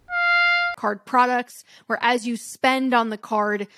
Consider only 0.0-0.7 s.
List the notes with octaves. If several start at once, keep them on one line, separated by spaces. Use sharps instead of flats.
F5